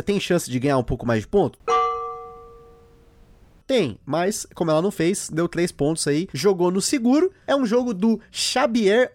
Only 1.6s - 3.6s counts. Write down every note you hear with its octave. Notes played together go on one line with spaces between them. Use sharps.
A#4 F#5 C6 D6